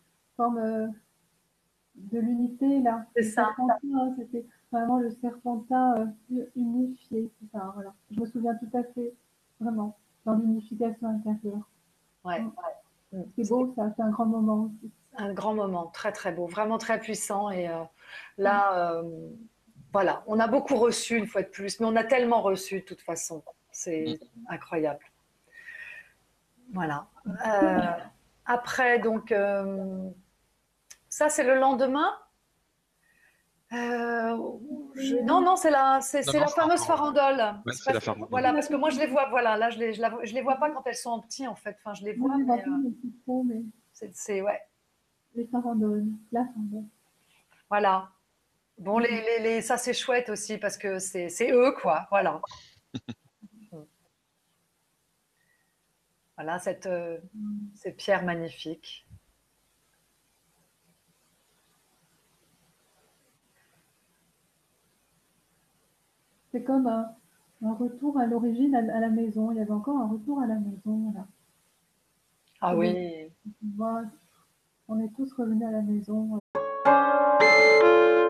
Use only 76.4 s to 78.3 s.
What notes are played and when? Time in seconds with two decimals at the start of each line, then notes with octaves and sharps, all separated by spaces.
76.55 C#5
76.85 C#4 D4 C5
77.41 A4 C7
77.83 F4